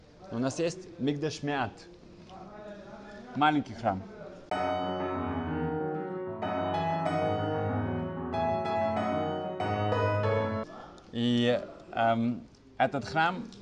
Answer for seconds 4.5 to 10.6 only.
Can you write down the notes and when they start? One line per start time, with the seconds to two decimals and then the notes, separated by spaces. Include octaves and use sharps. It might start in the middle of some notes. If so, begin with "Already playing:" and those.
4.51 F#2 D#5 F#5
4.67 F#2
4.83 F#3
5.00 F#2
5.15 E2
5.31 E2
5.47 D#3
5.63 D#3
5.79 F#3
5.95 F#3
6.10 F#3
6.27 A2
6.42 F#2 D#5 F#5
6.58 E3
6.74 E3 E5 G#5
6.90 F#2
7.05 D#3 D#5 F#5
7.22 G#2
7.38 D#3
7.54 G#2
7.69 E2
7.85 F#3
8.02 F#3
8.17 E2
8.33 A2 E5 G#5
8.48 F#3
8.65 A2 E5 G#5
8.81 A2
8.96 F#2 D#5 F#5
9.12 D#3
9.28 F#3
9.44 F#3
9.60 G#2 D#5 F#5
9.76 G#2
9.92 G#2 B4 D#5
10.09 G#2
10.23 A2 A4 C#5
10.40 A2